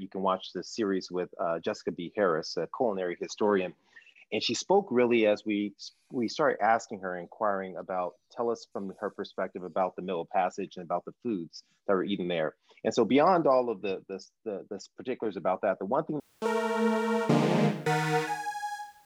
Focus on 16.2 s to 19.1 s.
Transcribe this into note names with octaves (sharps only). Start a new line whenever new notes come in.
A3 A#4
D3 D#3 F3 G#3 A#3
D#3 A#4 F#5 A6 B6 D#7
G#5